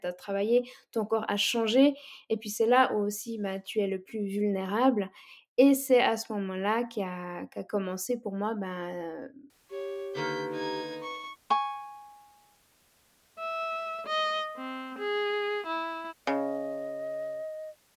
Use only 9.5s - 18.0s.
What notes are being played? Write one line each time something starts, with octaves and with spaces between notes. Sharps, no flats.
G4 C#5
D3 D#3 A#3 B4 G6 B6
D#4 G#6
C#6
G#5 C#6
E5
D#5
C4
G#4
E4
C#3 D#5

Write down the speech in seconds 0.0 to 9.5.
à travailler, ton corps a changé. Et puis c'est là où aussi bah, tu es le plus vulnérable. Et c'est à ce moment-là qu'a qu commencé pour moi, bah,